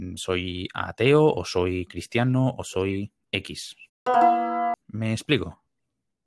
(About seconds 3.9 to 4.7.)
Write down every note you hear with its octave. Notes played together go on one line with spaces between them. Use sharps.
B3
A#3
E4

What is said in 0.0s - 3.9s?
soy ateo o soy cristiano o soy X.